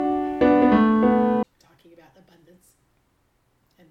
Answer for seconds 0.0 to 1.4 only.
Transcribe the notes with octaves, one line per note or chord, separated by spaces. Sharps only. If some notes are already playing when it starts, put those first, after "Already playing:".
Already playing: D4 F#4
B3 D4
B3
A3
B3